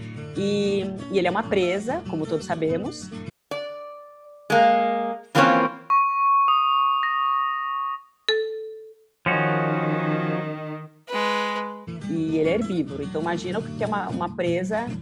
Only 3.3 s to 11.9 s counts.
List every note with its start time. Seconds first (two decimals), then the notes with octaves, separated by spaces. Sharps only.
3.51 D5
4.50 G#3 A#3
5.35 E3 F3 A#3 C4 C#4 C#5
5.90 C#6
6.48 D#6
7.03 A#6
8.29 A4
9.26 D#3 F3 C#4 F#4
11.08 G#3 B4